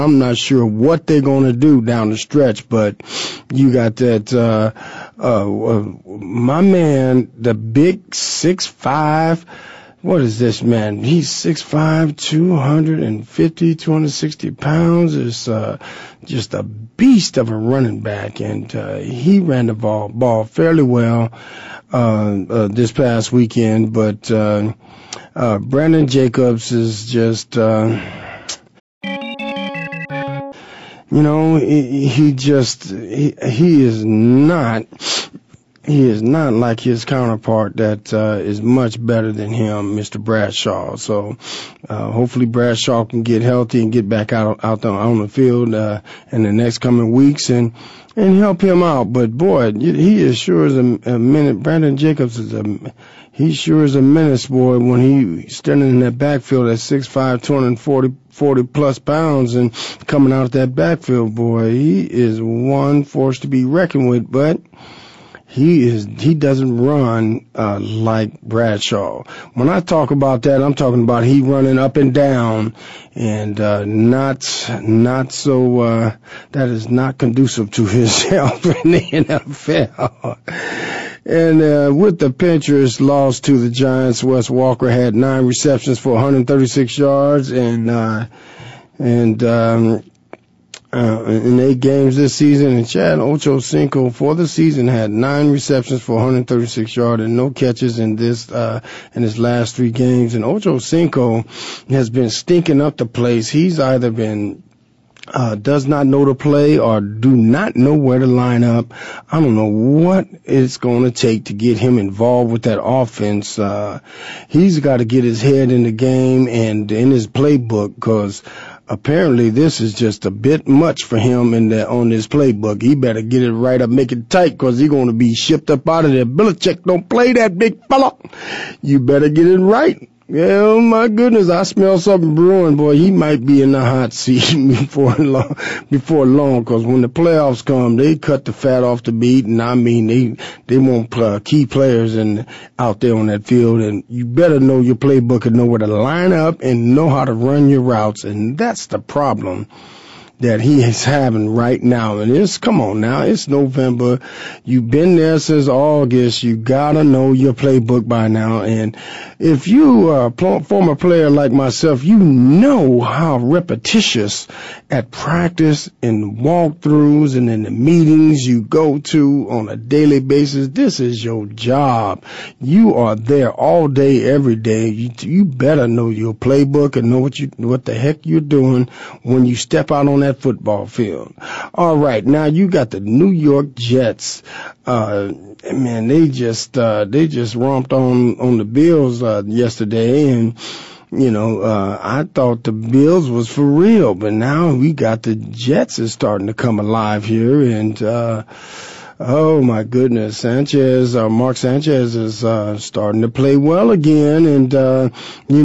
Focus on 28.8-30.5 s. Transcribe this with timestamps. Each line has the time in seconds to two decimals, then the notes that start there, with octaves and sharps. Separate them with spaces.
29.04 G3 C#4
29.22 A#3
29.39 A3 C#4
29.56 G3
29.75 E3
29.92 E3
30.10 D3 C#4
30.27 C#3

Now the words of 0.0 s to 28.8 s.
I'm not sure what they're going to do down the stretch but you got that uh uh, uh my man the big six five what is this man? He's 6'5", 250, 260 pounds. Is uh, just a beast of a running back, and uh, he ran the ball ball fairly well uh, uh, this past weekend. But uh, uh, Brandon Jacobs is just. Uh,